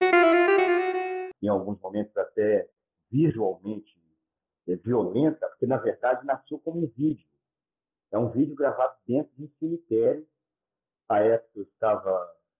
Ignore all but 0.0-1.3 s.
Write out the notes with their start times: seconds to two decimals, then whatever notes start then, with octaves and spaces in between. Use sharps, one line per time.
0.01 F#4
0.12 F4
0.23 E4
0.33 F4
0.48 G4
0.58 F#4
0.67 F4
0.78 F#4
0.94 F#4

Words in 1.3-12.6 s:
em alguns momentos até visualmente é, violenta, porque na verdade nasceu como um vídeo. É um vídeo gravado dentro de um cemitério. A época eu estava